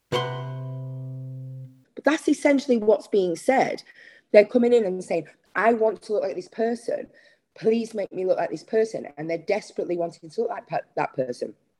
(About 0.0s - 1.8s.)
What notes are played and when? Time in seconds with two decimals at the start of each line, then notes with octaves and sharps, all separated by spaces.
0.12 C3 B4 F#5 A#5 C6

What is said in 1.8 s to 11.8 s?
But that's essentially what's being said. They're coming in and saying i want to look like this person. Please make me look like this person. And they're desperately wanting to look like that person